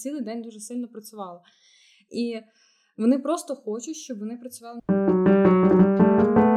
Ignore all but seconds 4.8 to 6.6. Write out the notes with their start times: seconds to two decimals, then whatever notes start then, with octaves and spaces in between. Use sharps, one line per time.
4.89 G3
5.08 F#3
5.26 G3
5.45 F#3
5.63 G3
5.71 F#3
5.79 G3
5.99 G3 A3
6.18 G#3 A#3
6.36 A3 B3